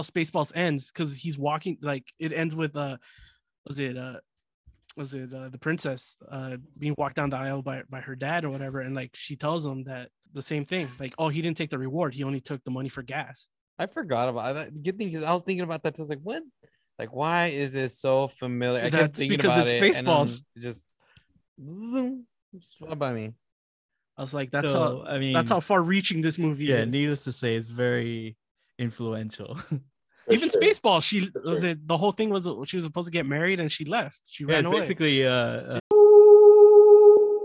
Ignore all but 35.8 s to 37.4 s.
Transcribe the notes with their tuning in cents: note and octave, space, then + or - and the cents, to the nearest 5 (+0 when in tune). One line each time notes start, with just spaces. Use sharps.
G#4 +10